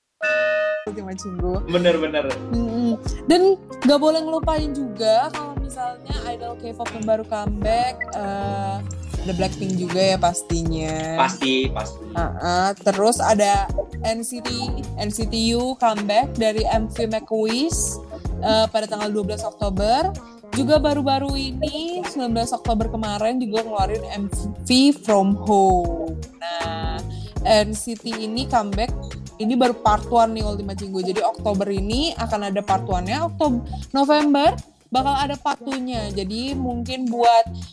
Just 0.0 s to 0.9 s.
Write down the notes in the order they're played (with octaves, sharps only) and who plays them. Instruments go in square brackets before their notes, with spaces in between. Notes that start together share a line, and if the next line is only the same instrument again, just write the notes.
[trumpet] D#5 [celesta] F#6 A6 E7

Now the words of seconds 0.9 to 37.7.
Ultima Cinggu. bener-bener Mm-mm. Dan gak boleh ngelupain juga kalau misalnya idol K-pop yang baru comeback, eh ada Blackpink juga ya pastinya. pasti pasti Uh-uh. Terus ada NCT NCTU comeback dari MV Make a Wish uh, pada tanggal 12 Oktober. Juga baru-baru ini 19 Oktober kemarin juga ngeluarin MV From Home. Nah, NCT ini comeback ini baru part 1 nih Ultima Cinggu. Jadi Oktober ini akan ada part 1-nya. Oktober November bakal ada part 2-nya. Jadi mungkin buat